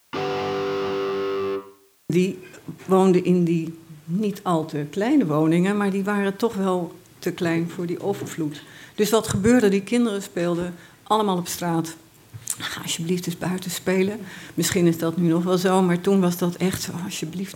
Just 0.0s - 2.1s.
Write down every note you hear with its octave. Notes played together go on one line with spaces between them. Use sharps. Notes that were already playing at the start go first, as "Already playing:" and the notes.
D4 G4 B4 F#5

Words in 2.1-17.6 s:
die woonden in die niet al te kleine woningen, maar die waren toch wel te klein voor die overvloed. Dus wat gebeurde? Die kinderen speelden allemaal op straat. Ga alsjeblieft eens buiten spelen. Misschien is dat nu nog wel zo, maar toen was dat echt zo. Alsjeblieft